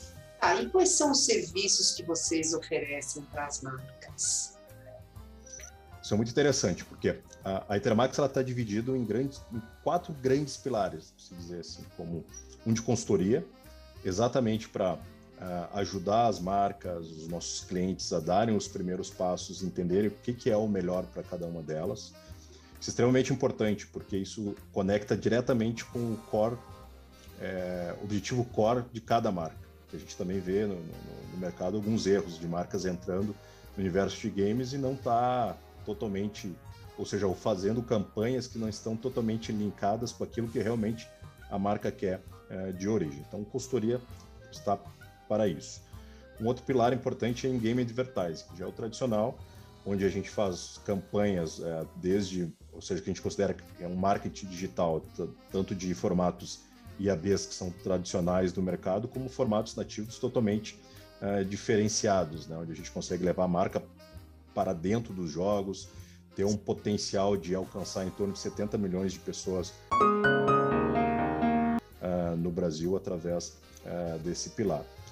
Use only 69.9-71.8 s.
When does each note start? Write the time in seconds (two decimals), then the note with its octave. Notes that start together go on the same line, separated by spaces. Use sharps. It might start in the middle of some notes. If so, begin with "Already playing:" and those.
69.92 C#6
70.01 G#3 D#6
70.24 C#3 F#6
70.47 C#3 D#6
70.71 D#2
70.95 A#3
71.18 D#2
71.42 A#3